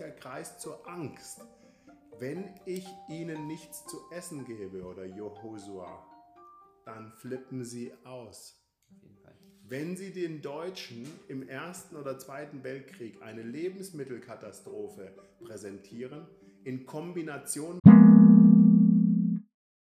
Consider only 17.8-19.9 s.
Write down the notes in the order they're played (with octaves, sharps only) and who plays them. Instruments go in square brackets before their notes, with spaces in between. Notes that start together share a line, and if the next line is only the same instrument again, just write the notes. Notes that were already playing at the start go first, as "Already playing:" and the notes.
[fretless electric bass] F3 G#3 A#3 B3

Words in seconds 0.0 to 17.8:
der Kreis zur Angst. Wenn ich ihnen nichts zu essen gebe, oder Jehosua, dann flippen sie aus. Wenn Sie den Deutschen im Ersten oder Zweiten Weltkrieg eine Lebensmittelkatastrophe präsentieren, in Kombination